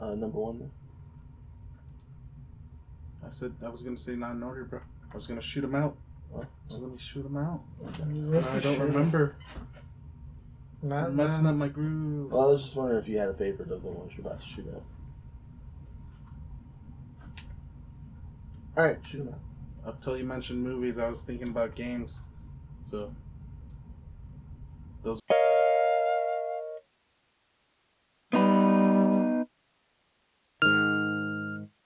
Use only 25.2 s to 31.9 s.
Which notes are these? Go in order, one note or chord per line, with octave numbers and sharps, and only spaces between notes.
A#4 C#5 D#5 F5
G3 B3 D#4 B4
G#2 D#3 F6